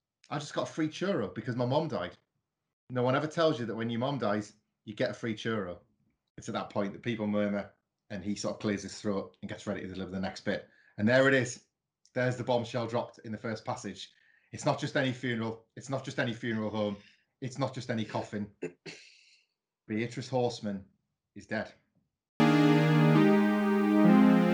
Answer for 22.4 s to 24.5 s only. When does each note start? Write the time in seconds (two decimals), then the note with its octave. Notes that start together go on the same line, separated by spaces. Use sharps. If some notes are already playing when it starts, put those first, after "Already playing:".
Already playing: D#3 A#3 D4 G#4
23.14 G#3 D#4 G4
24.04 F3 G#3 C4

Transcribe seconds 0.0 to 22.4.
I just got a free churro because my mom died. No one ever tells you that when your mom dies, you get a free churro. It's at that point that people murmur and he sort of clears his throat and gets ready to deliver the next bit. And there it is. There's the bombshell dropped in the first passage. It's not just any funeral. It's not just any funeral home. It's not just any coffin. Beatrice Horseman is dead.